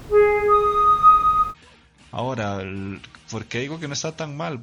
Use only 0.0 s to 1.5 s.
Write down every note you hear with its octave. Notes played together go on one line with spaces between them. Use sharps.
G#4
D#6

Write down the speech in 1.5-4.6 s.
Ahora, ¿por qué digo que no está tan mal?